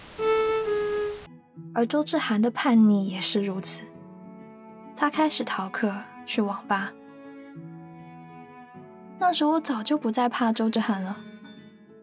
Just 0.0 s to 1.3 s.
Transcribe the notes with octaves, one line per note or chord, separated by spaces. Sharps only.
A4
G#4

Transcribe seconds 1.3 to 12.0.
而周志涵的叛逆也是如此。他开始逃课去网吧。那时我早就不再怕周志涵了，